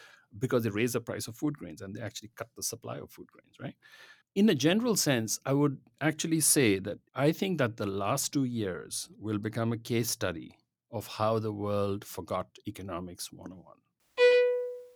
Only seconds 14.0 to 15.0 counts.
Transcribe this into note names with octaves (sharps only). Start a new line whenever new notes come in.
B4